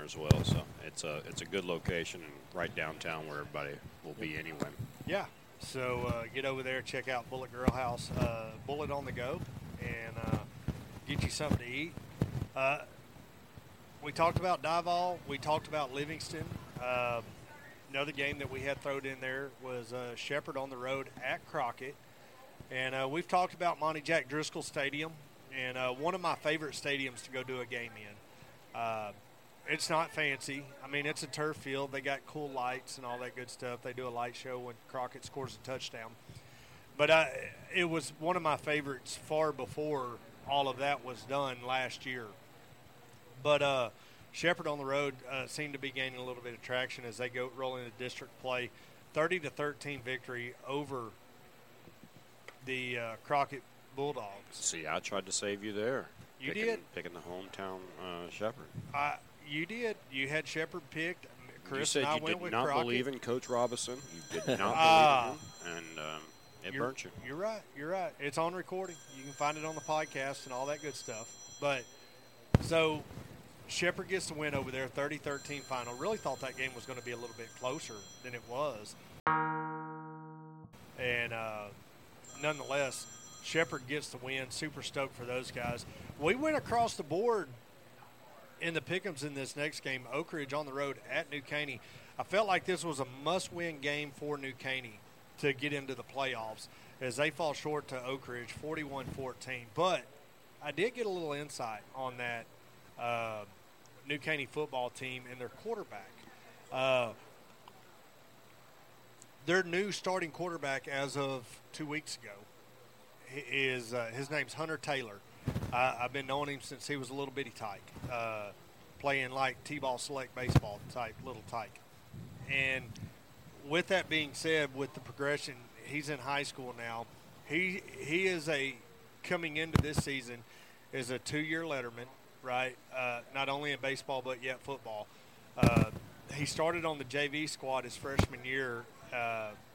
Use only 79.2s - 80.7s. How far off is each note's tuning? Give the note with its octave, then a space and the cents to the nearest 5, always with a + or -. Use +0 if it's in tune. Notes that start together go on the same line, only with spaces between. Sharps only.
D#3 +20 A#3 +0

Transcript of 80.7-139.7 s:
and uh, nonetheless, Shepherd gets the win. Super stoked for those guys. We went across the board in the pickums in this next game. Oak Ridge on the road at New Caney. I felt like this was a must-win game for New Caney to get into the playoffs as they fall short to Oak Ridge 41-14. But I did get a little insight on that uh, New Caney football team and their quarterback. Uh, their new starting quarterback as of two weeks ago is uh, his name's Hunter Taylor. Uh, I've been knowing him since he was a little bitty tyke, uh, playing like T-ball select baseball type little tyke. And with that being said, with the progression, he's in high school now. He he is a coming into this season is a two-year letterman, right? Uh, not only in baseball but yet football. Uh, he started on the JV squad his freshman year uh,